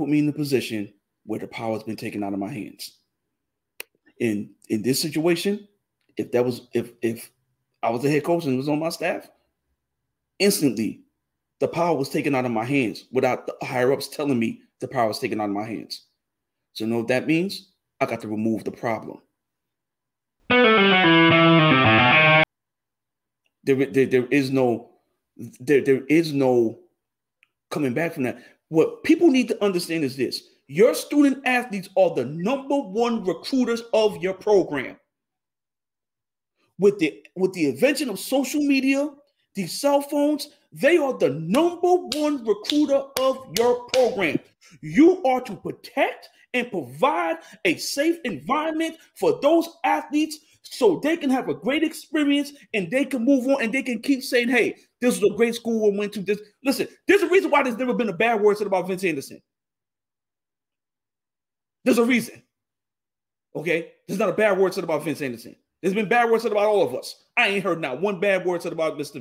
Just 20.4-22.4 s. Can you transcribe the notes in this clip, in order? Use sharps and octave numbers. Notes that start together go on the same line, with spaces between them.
B3
A3
G3
F#3
E3
E3
D#3
C3
A2
B2
D#3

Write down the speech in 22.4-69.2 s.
There, there, there is no, there, there is no coming back from that. What people need to understand is this: your student athletes are the number one recruiters of your program. With the with the invention of social media, these cell phones, they are the number one recruiter of your program. You are to protect and provide a safe environment for those athletes so they can have a great experience and they can move on and they can keep saying, hey, this was a great school I went to. This listen, there's a reason why there's never been a bad word said about Vince Anderson. There's a reason. Okay, there's not a bad word said about Vince Anderson. There's been bad words said about all of us. I ain't heard not one bad word said about Mr.